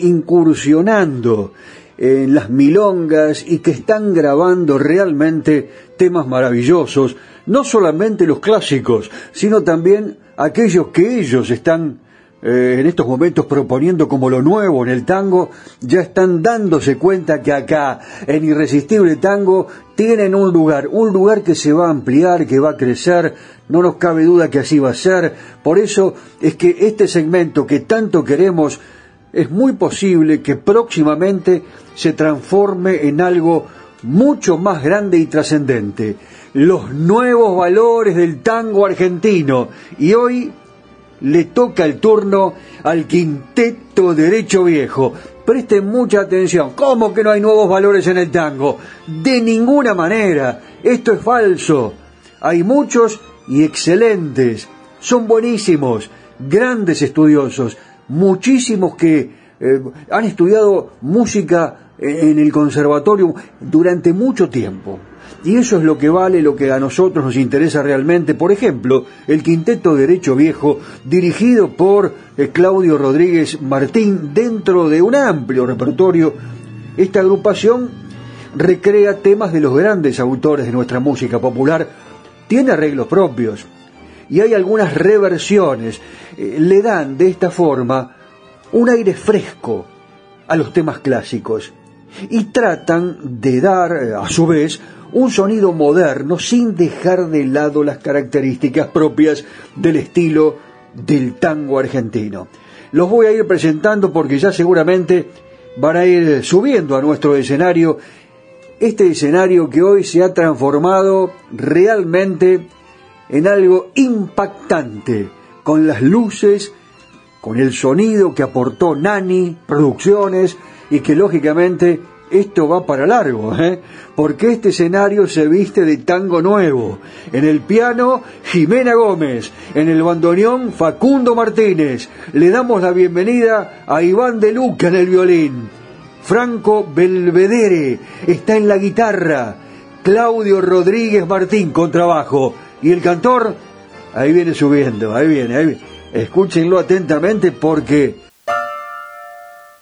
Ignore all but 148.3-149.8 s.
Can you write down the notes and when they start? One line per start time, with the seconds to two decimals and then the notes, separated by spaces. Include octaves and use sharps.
148.48 D5 F5 D6 E6 F6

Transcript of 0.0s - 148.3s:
incursionando en las milongas y que están grabando realmente temas maravillosos, no solamente los clásicos, sino también aquellos que ellos están eh, en estos momentos proponiendo como lo nuevo en el tango, ya están dándose cuenta que acá, en Irresistible Tango, tienen un lugar, un lugar que se va a ampliar, que va a crecer, no nos cabe duda que así va a ser. Por eso es que este segmento que tanto queremos, es muy posible que próximamente se transforme en algo mucho más grande y trascendente. Los nuevos valores del tango argentino. Y hoy le toca el turno al quinteto derecho viejo. Presten mucha atención. ¿Cómo que no hay nuevos valores en el tango? De ninguna manera. Esto es falso. Hay muchos y excelentes. Son buenísimos. Grandes estudiosos. Muchísimos que eh, han estudiado música en el conservatorio durante mucho tiempo. Y eso es lo que vale, lo que a nosotros nos interesa realmente. Por ejemplo, el Quinteto Derecho Viejo, dirigido por eh, Claudio Rodríguez Martín, dentro de un amplio repertorio, esta agrupación recrea temas de los grandes autores de nuestra música popular, tiene arreglos propios y hay algunas reversiones. Eh, le dan de esta forma un aire fresco a los temas clásicos y tratan de dar, eh, a su vez, un sonido moderno sin dejar de lado las características propias del estilo del tango argentino. Los voy a ir presentando porque ya seguramente van a ir subiendo a nuestro escenario, este escenario que hoy se ha transformado realmente en algo impactante, con las luces, con el sonido que aportó Nani Producciones y que lógicamente esto va para largo, ¿eh? porque este escenario se viste de tango nuevo. En el piano, Jimena Gómez. En el bandoneón, Facundo Martínez. Le damos la bienvenida a Iván de Luca en el violín. Franco Belvedere está en la guitarra. Claudio Rodríguez Martín con trabajo. Y el cantor, ahí viene subiendo, ahí viene, ahí viene. Escúchenlo atentamente porque,